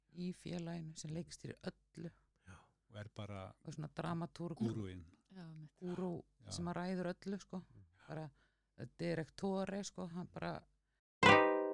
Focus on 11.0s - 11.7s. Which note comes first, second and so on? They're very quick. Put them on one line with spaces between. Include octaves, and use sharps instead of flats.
C5 B4 G4 D#4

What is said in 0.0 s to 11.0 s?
í félaginu sem leikstjóri öllu og er bara og svona dramatúrg gúruinn Já, Já. sem að ræður öllu sko. Bara direktóri sko, hann bara